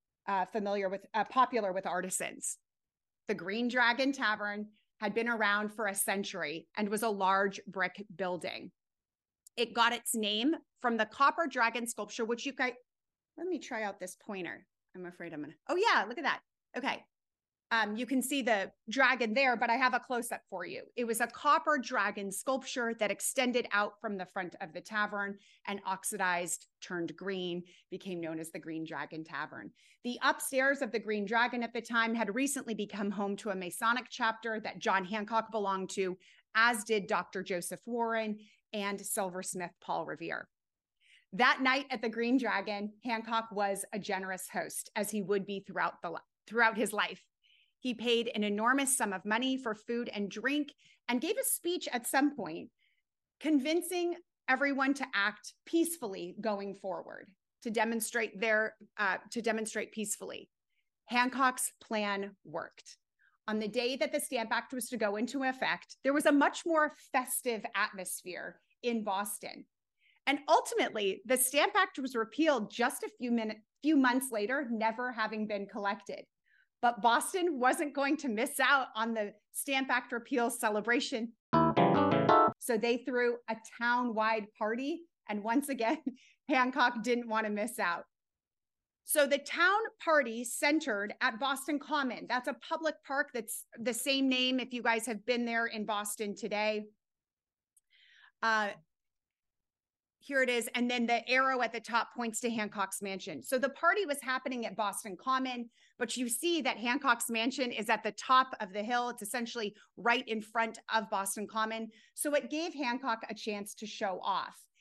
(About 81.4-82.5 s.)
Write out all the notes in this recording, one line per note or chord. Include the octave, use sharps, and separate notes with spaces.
D#2 E4
C#3 E3 F3 G3
G2 C#4 D4
A2 C#3 E3
D#4 F4 F#4 G#4 A4 E5